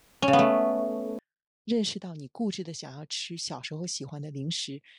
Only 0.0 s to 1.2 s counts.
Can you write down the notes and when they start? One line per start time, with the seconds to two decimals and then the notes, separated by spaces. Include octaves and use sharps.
0.22 C#4
0.28 C#3
0.33 B3
0.39 A3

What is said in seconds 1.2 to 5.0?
认识到你固执的想要吃小时候喜欢的零食，